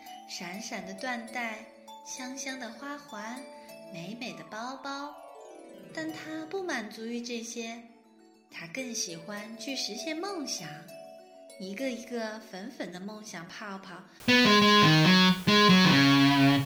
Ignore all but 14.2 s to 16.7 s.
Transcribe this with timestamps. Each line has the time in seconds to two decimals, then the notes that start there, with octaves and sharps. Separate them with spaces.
14.28 B3
14.45 G#3
14.61 G#3
14.83 D#3
15.05 F#3
15.48 G#3
15.69 F#3
15.85 D#3
15.91 C#3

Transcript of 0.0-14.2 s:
闪闪的缎带，香香的花环，美美的包包，但他不满足于这些，他更喜欢去实现梦想。一个一个粉粉的梦想泡泡